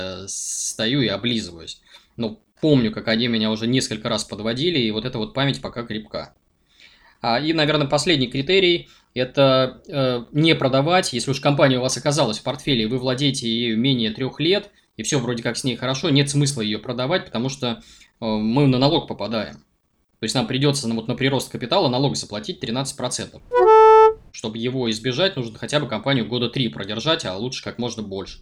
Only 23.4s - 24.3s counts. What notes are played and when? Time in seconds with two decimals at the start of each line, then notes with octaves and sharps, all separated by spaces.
23.54 B4
23.59 F#4
23.65 A4